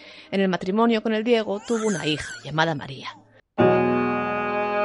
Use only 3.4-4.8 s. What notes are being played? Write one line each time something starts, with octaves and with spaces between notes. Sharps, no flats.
E2 B2 F#3 G#3